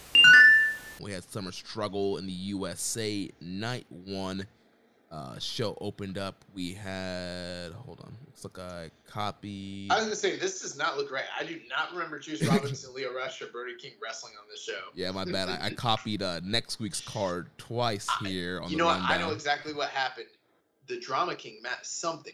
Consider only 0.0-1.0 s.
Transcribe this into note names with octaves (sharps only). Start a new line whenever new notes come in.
F7
F#6
A6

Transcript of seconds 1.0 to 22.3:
We had Summer Struggle in the USA night one. Uh, show opened up. We had hold on. Looks like I copied. I was gonna say this does not look right. I do not remember Juice Robinson, Lio Rush, or Brody King wrestling on this show. Yeah, my bad. I, I copied uh, next week's card twice here on You know what? rundown. I know exactly what happened. The Drama King, Matt something.